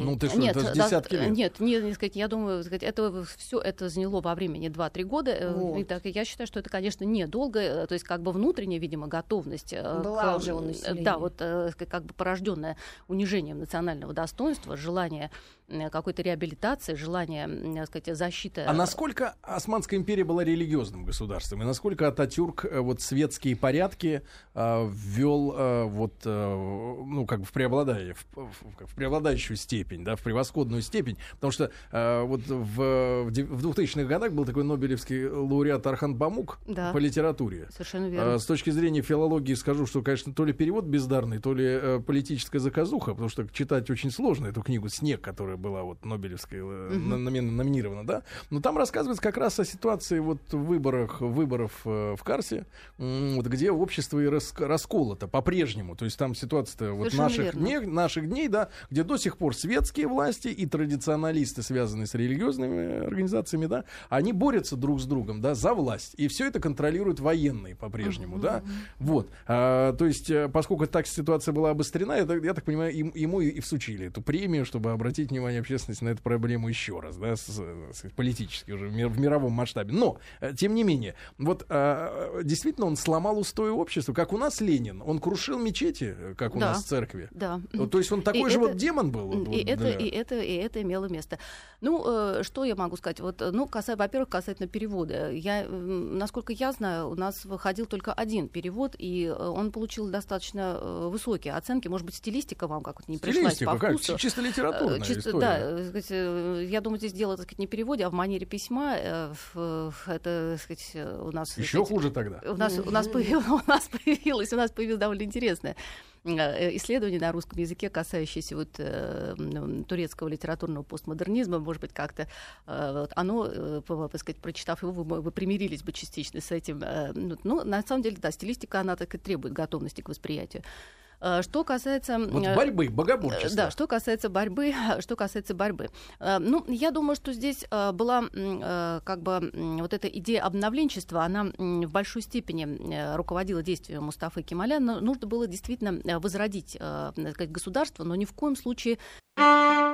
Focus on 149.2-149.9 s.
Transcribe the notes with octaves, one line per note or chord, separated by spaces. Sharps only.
D4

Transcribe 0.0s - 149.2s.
Ну ты что, нет, это десятки да, лет. Нет, не, не сказать, я думаю, сказать, это все это заняло во времени 2-3 года. Э, вот. И так, я считаю, что это, конечно, недолго, э, то есть как бы внутренняя, видимо, готовность. Э, Была к, уже у населения. Да, вот как бы порожденная унижением национального достоинства, желание какой-то реабилитации, желание, так сказать, защиты. А насколько Османская империя была религиозным государством? И насколько Ататюрк э, вот светские порядки э, ввел э, вот, э, ну, как бы в, преобладание, в, в, в преобладающую степень, да, в превосходную степень? Потому что э, вот в, в 2000-х годах был такой Нобелевский лауреат Архан Бамук да. по литературе. Совершенно верно. Э, с точки зрения филологии скажу, что, конечно, то ли перевод бездарный, то ли э, политическая заказуха, потому что читать очень сложно эту книгу «Снег», которая была вот Нобелевской mm-hmm. номинирована, да. Но там рассказывается как раз о ситуации вот выборах, выборов в Карсе, вот где общество и расколото по-прежнему. То есть там ситуация вот наших дней, наших дней, да, где до сих пор светские власти и традиционалисты, связанные с религиозными организациями, да, они борются друг с другом, да, за власть. И все это контролируют военные по-прежнему, mm-hmm. да. Вот. А, то есть, э, поскольку так ситуация была обострена, я, я так понимаю, им, ему и всучили эту премию, чтобы обратить внимание общественности на эту проблему еще раз, да, с, с, политически уже в, мир, в мировом масштабе. Но, э, тем не менее, вот а, действительно он сломал устои общества, как у нас Ленин. Он крушил мечети, как у да. нас в церкви. Да. То есть он такой и же это, вот демон был. И, вот, это, для... и, это, и это имело место. Ну, э, что я могу сказать? Вот, ну, касая, во-первых, касательно перевода. Я, насколько я знаю, у нас выходил только один перевод, и э, он получил достаточно э, высокие оценки. Может быть, стилистика вам как-то не пришлась по вкусу. Как? Чисто литературная Чисто, история. Да, сказать, я думаю, здесь дело, так сказать, не переводе, а в манере письма. Это, так сказать, у нас... Еще сказать, хуже тогда. У нас, у нас, появилось, у нас появилось, у нас появилось довольно интересное Э, исследование на русском языке, касающееся вот, э, турецкого литературного постмодернизма, может быть, как-то э, оно, э, так сказать, прочитав его, вы, вы примирились бы частично с этим. Э, ну, ну, на самом деле, да, стилистика, она так и требует готовности к восприятию. Э, что касается... Вот э, борьбы, богоборчества. Да, что касается борьбы, что касается борьбы. Э, ну, я думаю, что здесь была как бы вот эта идея обновленчества, она в большой степени руководила действием Мустафы Кемаля. Нужно было действительно возродить сказать, государство, но ни в коем случае